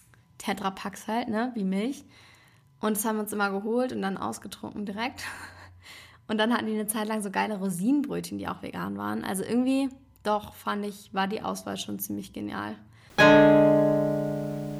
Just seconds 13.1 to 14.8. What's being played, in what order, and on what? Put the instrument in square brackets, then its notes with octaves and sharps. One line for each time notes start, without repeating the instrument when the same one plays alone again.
[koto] D3 G#3 G#5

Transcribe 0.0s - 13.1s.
Tetrapacks halt, ne, wie Milch. Und das haben wir uns immer geholt und dann ausgetrunken direkt. Und dann hatten die eine Zeit lang so geile Rosinenbrötchen, die auch vegan waren. Also irgendwie, doch, fand ich, war die Auswahl schon ziemlich genial.